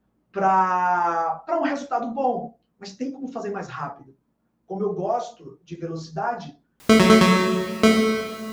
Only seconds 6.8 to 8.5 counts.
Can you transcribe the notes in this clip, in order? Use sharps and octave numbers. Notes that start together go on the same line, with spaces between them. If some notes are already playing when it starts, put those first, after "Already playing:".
A3
F#3
A3
F#3
A3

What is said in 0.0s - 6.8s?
para um resultado bom, mas tem como fazer mais rápido. Como eu gosto de velocidade,